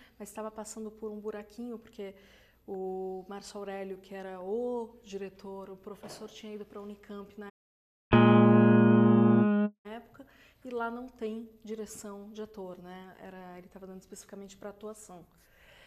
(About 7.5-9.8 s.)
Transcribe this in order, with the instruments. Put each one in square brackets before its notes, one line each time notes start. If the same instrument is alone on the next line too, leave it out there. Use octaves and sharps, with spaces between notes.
[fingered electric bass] A#2 [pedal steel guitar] G#3